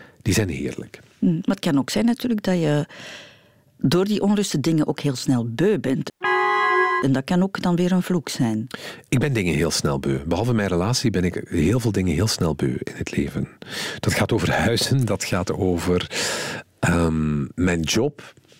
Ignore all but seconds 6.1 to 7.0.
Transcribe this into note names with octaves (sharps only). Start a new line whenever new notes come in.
F#4 G#4 B5 C6